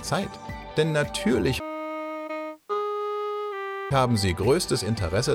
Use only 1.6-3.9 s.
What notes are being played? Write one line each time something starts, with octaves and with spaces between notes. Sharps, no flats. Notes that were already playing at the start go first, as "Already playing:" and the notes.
Already playing: D#4
D#4
G#4
G4